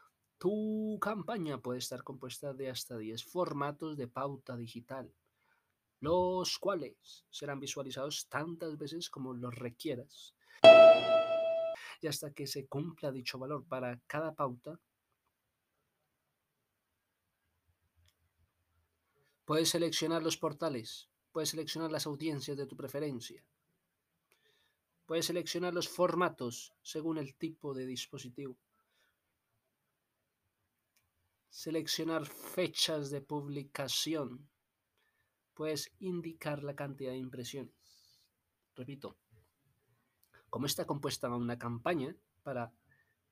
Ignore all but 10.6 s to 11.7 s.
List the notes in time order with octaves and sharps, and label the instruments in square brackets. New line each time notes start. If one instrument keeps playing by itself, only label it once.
[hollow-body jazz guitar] E5